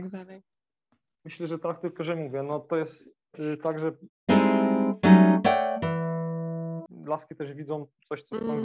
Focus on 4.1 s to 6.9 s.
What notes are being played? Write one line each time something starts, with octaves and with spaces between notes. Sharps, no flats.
G3 G#3 C4 D#4 E4 A4
F#3 G3 A3 C#4 D#4
A3 C#5 D5 F#5 G5
E3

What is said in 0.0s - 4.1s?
tak dalej. Myślę, że tak, tylko że mówię, no to jest y, tak, że